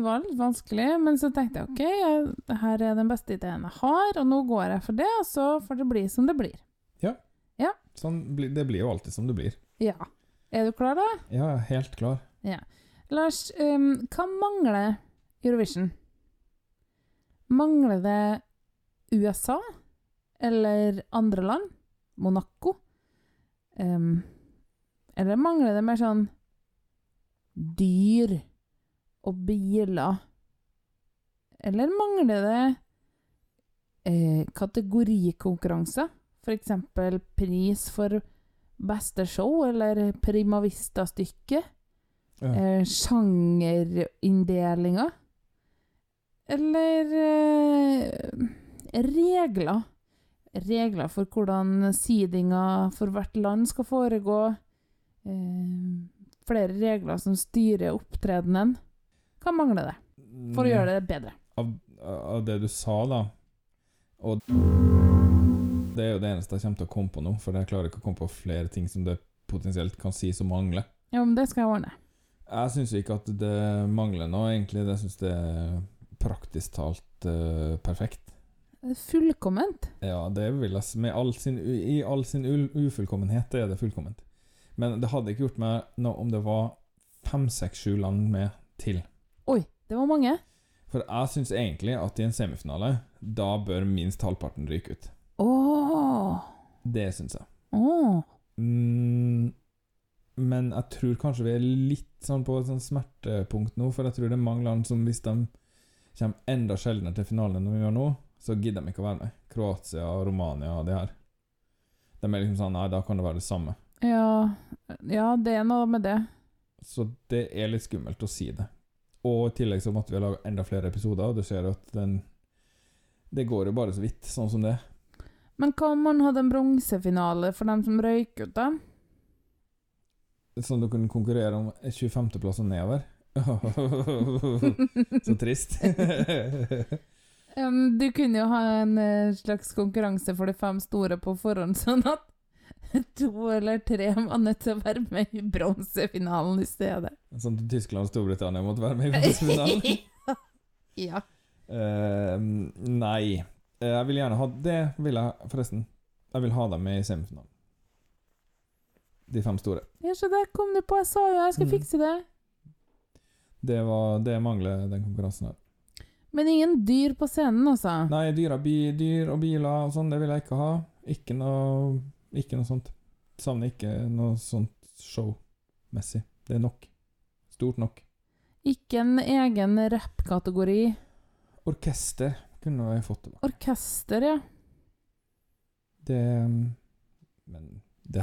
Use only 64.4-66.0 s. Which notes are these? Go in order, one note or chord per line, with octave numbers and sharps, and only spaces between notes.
F#1 E2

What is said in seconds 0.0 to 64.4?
var litt vanskelig, men så tenkte jeg ok, jeg, her er den beste ideen jeg har, og nå går jeg for det, og så får det bli som det blir. Sånn, det blir jo alltid som det blir. Ja. Er du klar, da? Ja, helt klar. Lars, um, hva mangler Eurovision? Mangler det USA? Eller andre land? Monaco? Ehm, eller mangler det mer sånn dyr og biler? Eller mangler det eh, kategorikonkurranser? Eksempel pris for beste show, eller Prima Vista-stykke? Ja. eh, sjangerinndelinger. Eller eh, regler. Regler for hvordan seedinga for hvert land skal foregå. Eh, flere regler som styrer opptredenen. Hva mangler det for å gjøre det bedre? Av, av det du sa, da, og